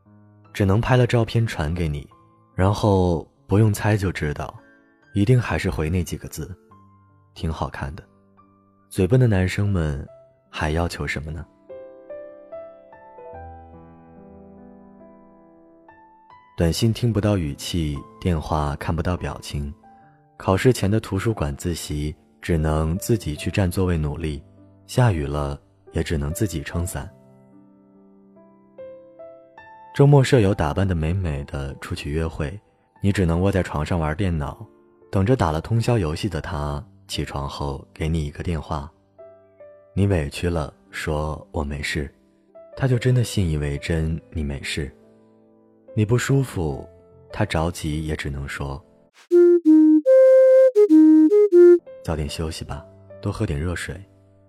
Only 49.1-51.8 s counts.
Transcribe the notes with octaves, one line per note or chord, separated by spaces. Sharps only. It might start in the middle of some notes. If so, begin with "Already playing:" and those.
F4
D#4
C5
G#4
D#4
G#4
F4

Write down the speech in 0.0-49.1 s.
只能拍了照片传给你，然后不用猜就知道。一定还是回那几个字，挺好看的。嘴笨的男生们还要求什么呢？短信听不到语气，电话看不到表情，考试前的图书馆自习只能自己去占座位努力，下雨了也只能自己撑伞。周末舍友打扮的美美的出去约会，你只能窝在床上玩电脑。等着打了通宵游戏的他起床后给你一个电话，你委屈了，说我没事，他就真的信以为真你没事。你不舒服，他着急也只能说，